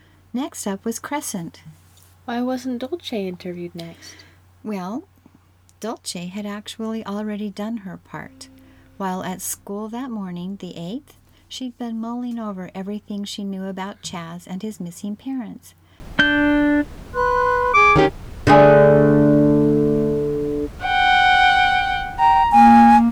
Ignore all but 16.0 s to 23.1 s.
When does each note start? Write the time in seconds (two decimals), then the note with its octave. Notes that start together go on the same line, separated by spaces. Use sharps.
16.19 D4 G6
17.14 B4 C6 F#6
17.74 G#4 D6
17.96 D#3 C#4 G4
18.47 D3 A3 G#4
20.85 F#5 G5
22.19 G5 A#5
22.52 A#3 G#5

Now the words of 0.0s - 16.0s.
Next up was Crescent. Why wasn't Dulce interviewed next? Well, Dulce had actually already done her part. While at school that morning, the 8th, she'd been mulling over everything she knew about Chaz and his missing parents.